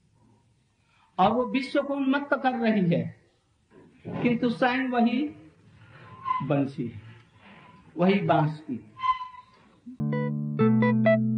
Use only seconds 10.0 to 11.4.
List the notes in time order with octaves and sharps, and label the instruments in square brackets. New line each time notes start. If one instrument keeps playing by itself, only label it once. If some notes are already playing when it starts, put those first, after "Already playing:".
Already playing: [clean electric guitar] D3 A3
B4
B2 A3 A4
B4
E5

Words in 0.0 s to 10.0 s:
और वो विश्व को उन्मत्त कर रही है, किंतु स्वयं वही बंसी वही बाँस की।